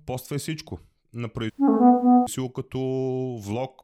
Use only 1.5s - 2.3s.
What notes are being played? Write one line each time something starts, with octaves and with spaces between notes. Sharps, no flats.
C#4
A3
B3
B3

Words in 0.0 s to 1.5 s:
поствай всичко. Направи